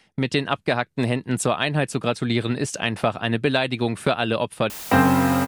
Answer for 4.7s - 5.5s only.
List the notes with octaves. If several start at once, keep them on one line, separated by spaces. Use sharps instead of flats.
F#1 F#2 C#3 C4 C5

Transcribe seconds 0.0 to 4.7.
Mit den abgehackten Händen zur Einheit zu gratulieren ist einfach eine Beleidigung für alle Opfer